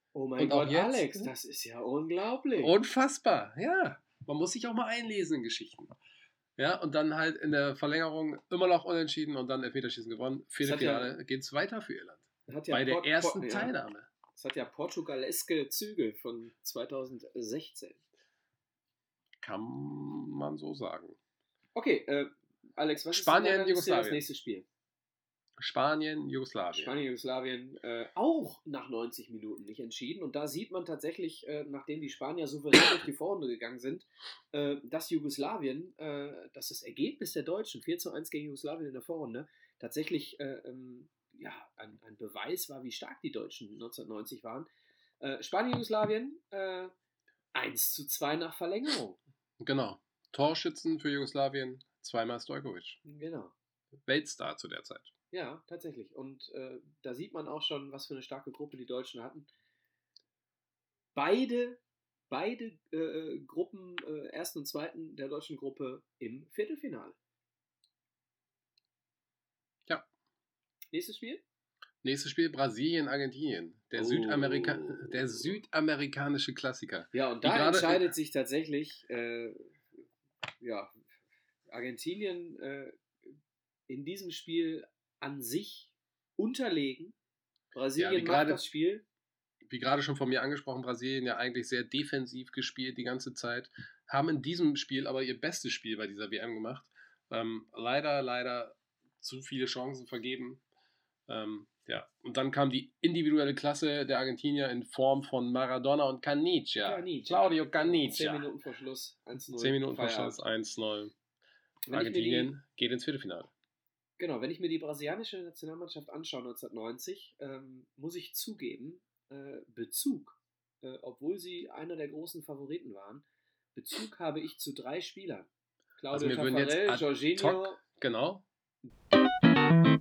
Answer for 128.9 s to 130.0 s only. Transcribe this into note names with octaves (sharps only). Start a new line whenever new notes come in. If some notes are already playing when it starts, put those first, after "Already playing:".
C4 D#4 G4 D5
F#5
E3 A#3 C#4 D#4 E4
D3 B3 F#4 A#4 F#5 A5
E3
D#3 A3 C4 E4